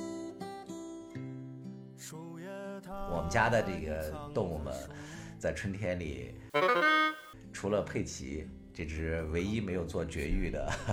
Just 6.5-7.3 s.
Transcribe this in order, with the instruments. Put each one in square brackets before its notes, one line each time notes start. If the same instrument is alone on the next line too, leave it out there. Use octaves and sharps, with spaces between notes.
[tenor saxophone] D3
F#3
B3
F3
D#4